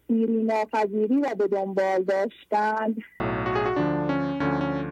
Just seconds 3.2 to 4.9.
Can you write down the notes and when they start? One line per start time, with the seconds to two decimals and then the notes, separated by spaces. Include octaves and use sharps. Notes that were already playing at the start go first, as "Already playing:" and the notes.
Already playing: B1 A2 F#3
3.46 F#4
3.55 G#4
3.66 F#4
3.76 D2 D3 F3 D4
4.09 C#4
4.40 D2 D3 F3 C#4
4.61 C#4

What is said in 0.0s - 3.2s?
سیری ناپذیری را به دنبال داشتند